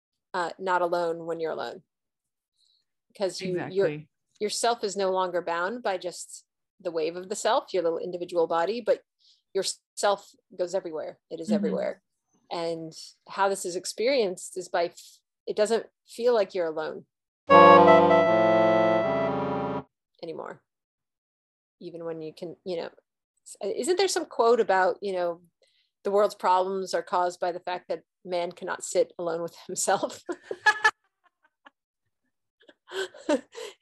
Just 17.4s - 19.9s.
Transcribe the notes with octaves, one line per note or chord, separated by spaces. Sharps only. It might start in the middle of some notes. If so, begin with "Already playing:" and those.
G2 F3 C#5
E5
E5
A2 F3
F2 C#3 G3